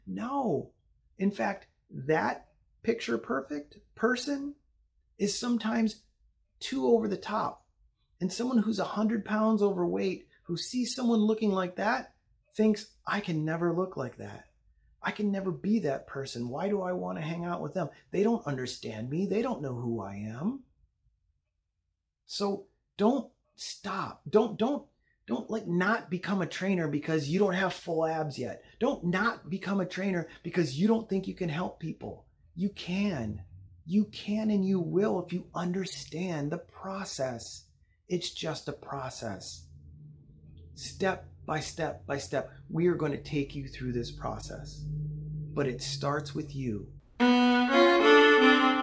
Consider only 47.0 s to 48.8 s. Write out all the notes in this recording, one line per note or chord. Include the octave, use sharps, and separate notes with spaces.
B3
C#4 F4
D4 A4
C4 D4